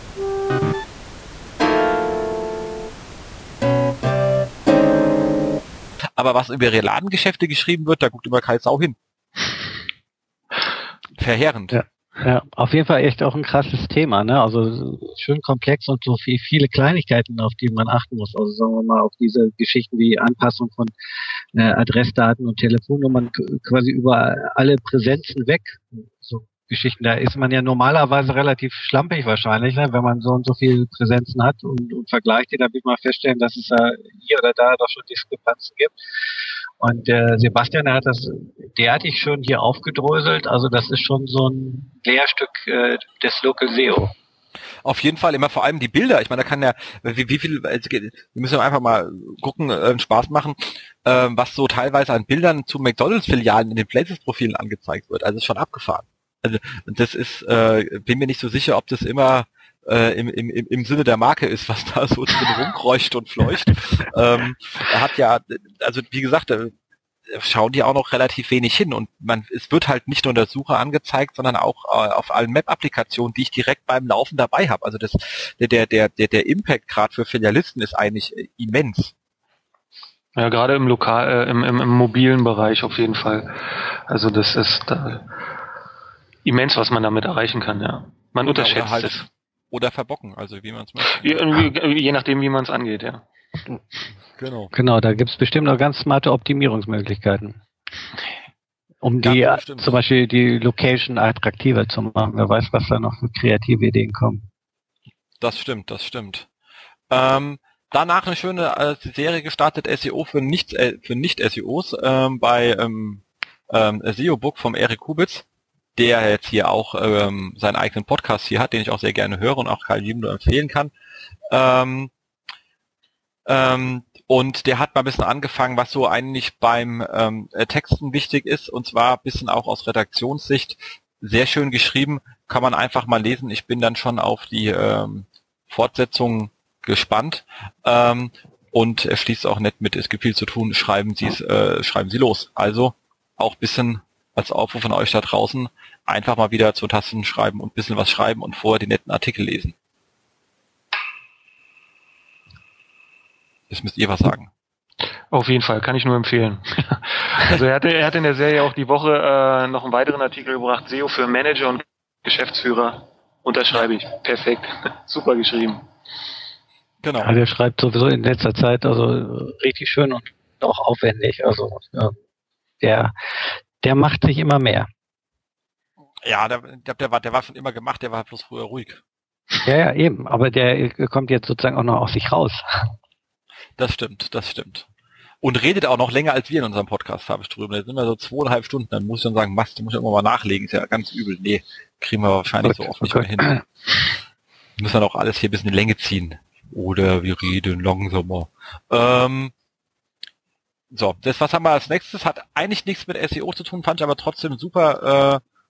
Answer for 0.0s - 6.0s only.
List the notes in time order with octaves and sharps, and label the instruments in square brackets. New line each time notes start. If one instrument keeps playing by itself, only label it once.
[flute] G4
[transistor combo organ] C3 D#4 F#4
A2 D3 D#3
A5
[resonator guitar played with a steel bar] F3 F#3 A3 A#3 D#4 E4
[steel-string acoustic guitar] B2 C#4
C3 G3 D5
D3 D#3 G#3 C4 C#4 D#4